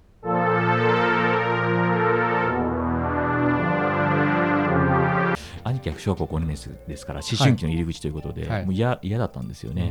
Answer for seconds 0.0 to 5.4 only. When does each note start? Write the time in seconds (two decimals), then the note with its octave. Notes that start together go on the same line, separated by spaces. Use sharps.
0.22 A#2 F3 A4
0.77 A#4
1.33 A#2 F3
1.88 A4
2.44 E2 B2
2.99 D4
3.54 G2 D3 F3 D4
4.10 D4
4.65 F2 C#3 F3 G4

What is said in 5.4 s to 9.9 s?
兄貴は小学校5年生ですから思春期の入り口ということで、はいもう嫌嫌だったんですよね。